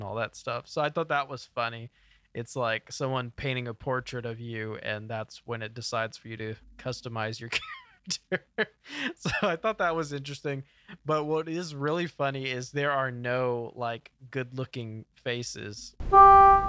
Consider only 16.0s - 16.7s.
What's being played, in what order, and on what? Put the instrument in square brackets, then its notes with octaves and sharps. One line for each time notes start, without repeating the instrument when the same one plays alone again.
[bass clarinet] G4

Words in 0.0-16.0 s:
all that stuff. So I thought that was funny. It's like someone painting a portrait of you, and that's when it decides for you to customize your character. so I thought that was interesting. But what is really funny is there are no like good looking faces